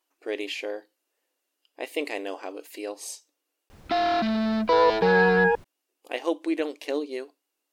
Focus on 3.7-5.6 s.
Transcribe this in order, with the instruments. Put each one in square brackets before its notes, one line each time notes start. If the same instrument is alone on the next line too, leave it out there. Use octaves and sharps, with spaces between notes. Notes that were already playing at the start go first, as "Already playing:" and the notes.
[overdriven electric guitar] E4 F5
A3
[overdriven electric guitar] E4 A4 [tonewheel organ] B4
[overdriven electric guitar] F#3 [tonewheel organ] A#4 G#5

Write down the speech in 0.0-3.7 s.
pretty sure. I think I know how it feels.